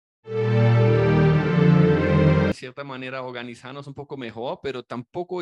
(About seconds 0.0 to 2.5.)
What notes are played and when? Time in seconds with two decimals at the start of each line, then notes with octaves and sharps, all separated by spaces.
0.23 A#2 G3 A4
0.73 D#2 D#3 G3 G4
1.22 F2 D3 F3 A4
1.72 F2 D#3 G3 C5